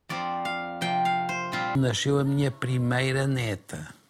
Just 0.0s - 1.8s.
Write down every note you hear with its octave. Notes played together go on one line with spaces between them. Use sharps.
F2 F3 C4 D5
F5
C3 F3 A#3 G5
F5
C5
A#2 G3 C4 F4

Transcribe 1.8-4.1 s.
nasceu a minha primeira neta,